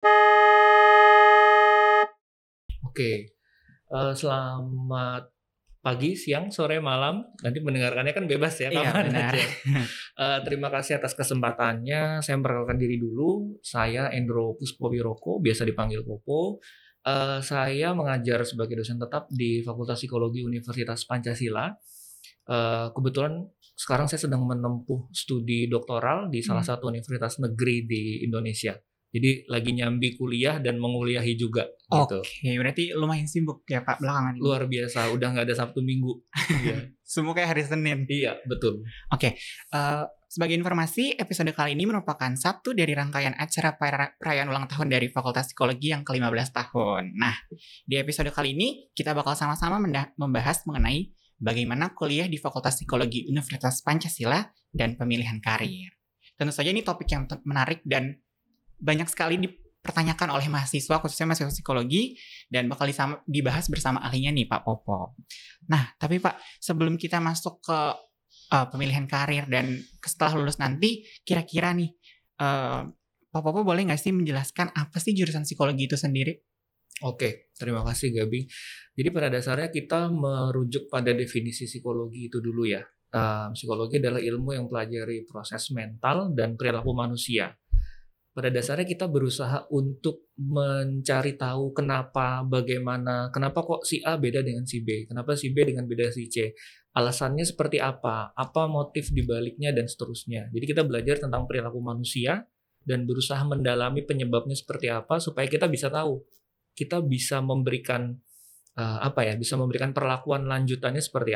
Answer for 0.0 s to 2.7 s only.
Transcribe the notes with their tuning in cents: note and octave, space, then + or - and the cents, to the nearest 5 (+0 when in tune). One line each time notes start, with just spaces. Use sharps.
G#4 +25 D#5 +0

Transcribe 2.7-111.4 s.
Oke, Eh, selamat pagi, siang, sore, malam. Nanti mendengarkannya kan bebas ya, Iya, kapan benar. aja. Eh, terima kasih atas kesempatannya. Saya memperkenalkan diri dulu. Saya Endro Puspo Wiroko, biasa dipanggil Popo. Eh, saya mengajar sebagai dosen tetap di Fakultas Psikologi Universitas Pancasila. Eh, kebetulan sekarang saya sedang menempuh studi doktoral di salah Hmm. satu universitas negeri di Indonesia. Jadi lagi nyambi kuliah dan menguliahi juga gitu. Oke, berarti lumayan sibuk ya Pak belakangan ini. Luar biasa, udah nggak ada Sabtu Minggu. Iya, Semua kayak hari Senin. iya betul. Eh, sebagai informasi, episode kali ini merupakan satu dari rangkaian acara pera- perayaan ulang tahun dari Fakultas Psikologi yang ke-15 tahun. Nah, di episode kali ini kita bakal sama-sama membahas mengenai bagaimana kuliah di Fakultas Psikologi Universitas Pancasila dan pemilihan karir. Tentu saja ini topik yang menarik dan banyak sekali dipertanyakan oleh mahasiswa, khususnya mahasiswa psikologi, dan bakal disama- dibahas bersama ahlinya nih, Pak Popo. Nah, tapi Pak, sebelum kita masuk ke uh, pemilihan karir dan setelah lulus nanti kira-kira nih uh, Pak Popo boleh nggak sih menjelaskan apa sih jurusan psikologi itu sendiri? Oke, terima kasih Gabi. Jadi pada dasarnya kita merujuk pada definisi psikologi itu dulu ya. Eh, psikologi adalah ilmu yang pelajari proses mental dan perilaku manusia. Pada dasarnya kita berusaha untuk mencari tahu kenapa, bagaimana, kenapa kok si A beda dengan si B, kenapa si B dengan beda si C, alasannya seperti apa, apa motif dibaliknya dan seterusnya. Jadi kita belajar tentang perilaku manusia dan berusaha mendalami penyebabnya seperti apa supaya kita bisa tahu. Kita bisa memberikan uh, apa ya bisa memberikan perlakuan lanjutannya seperti